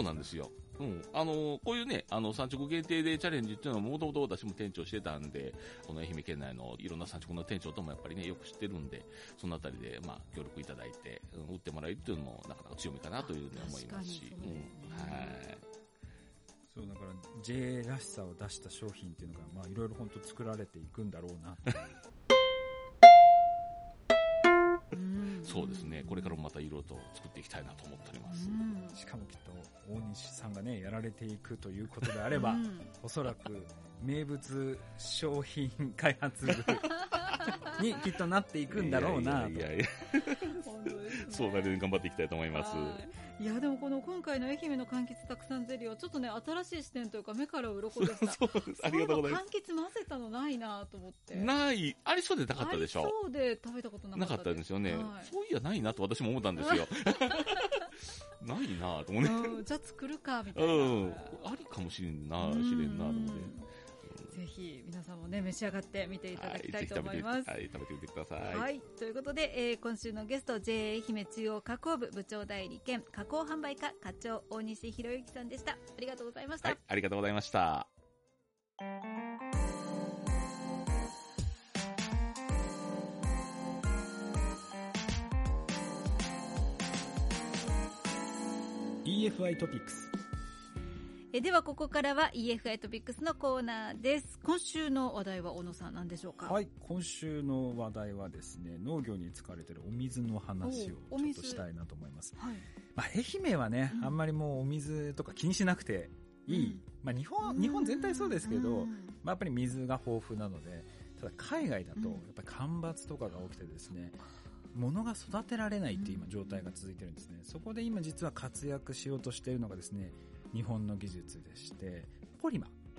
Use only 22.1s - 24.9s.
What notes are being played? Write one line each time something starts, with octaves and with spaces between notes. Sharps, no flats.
C5
F5
E5
F4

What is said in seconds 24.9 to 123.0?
そうですね。これからもまたいろいろと作っていきたいなと思っております。うんしかもきっと大西さんがね、やられていくということであれば、うんおそらく名物商品開発部にきっとなっていくんだろうなとい。やいやいやそうなるように頑張っていきたいと思います。はいいやでもこの今回の愛媛の柑橘たくさんゼリーはちょっとね新しい視点というか目から鱗でした そうです。ありがとうございます。柑橘混ぜたのないなと思ってない、ありそうでなかったでしょ？ありそうで食べたことなかなかったんですよね。はいそういやないなと私も思ったんですよ。ないなと思って。うんじゃあ作るかみたいな、うん。ありかもしれんな、しれんなと思って。うんぜひ皆さんもね召し上がってみていただきたいと思います、はい、食べて、はい、食べてみてください。はい。ということで、えー今週のゲスト、JA 愛媛中央加工部部長代理兼加工販売課課長大西博之さんでした。ありがとうございました。はい、ありがとうございました。う EFI トピックス。えでは、ここからは EFI トピックスのコーナーです。今週の話題は小野さん何でしょうか？はい、今週の話題はですね、農業に使われているお水の話をちょっとしたいなと思います。はい。まあ、愛媛はね、うんあんまりもうお水とか気にしなくていい。うんまあ、日本、日本全体そうですけど、うんまあ、やっぱり水が豊富なので、ただ海外だと、うんやっぱり干ばつとかが起きてですね、物が育てられないっていう今状態が続いてるんですね。そこで今実は活躍しようとしているのがですね、日本の技術でして、ポリマ。